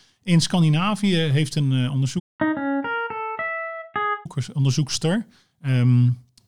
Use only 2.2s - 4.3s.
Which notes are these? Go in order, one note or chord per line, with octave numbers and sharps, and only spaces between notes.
D#4
C#4
A#4
A4
E5
G#4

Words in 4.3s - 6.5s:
onderzoekster, um,